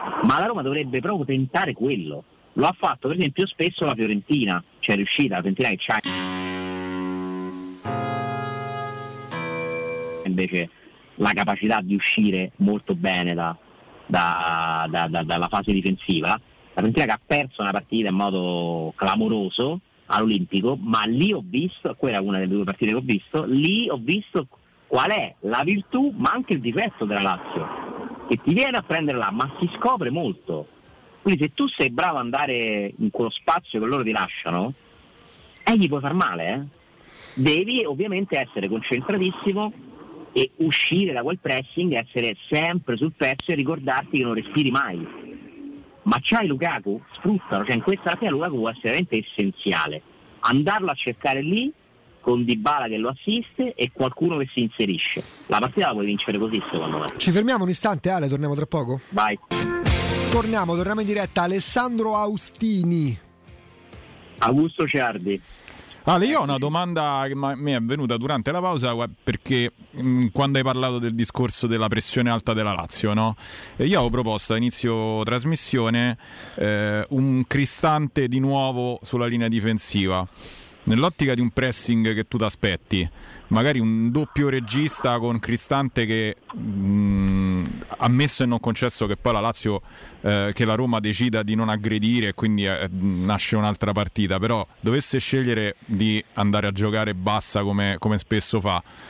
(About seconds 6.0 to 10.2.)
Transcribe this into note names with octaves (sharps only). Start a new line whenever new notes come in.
F#3 C#4
A2 C3 G#4 F5
E2 E4 D7